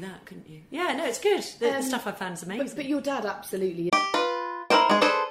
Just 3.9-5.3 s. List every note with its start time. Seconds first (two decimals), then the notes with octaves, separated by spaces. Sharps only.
3.93 G4
4.14 F4 B4
4.70 E4 G#4 A#4 C5 G5
4.90 G#3 G#4
5.01 D4 G#4 A4 B4 C5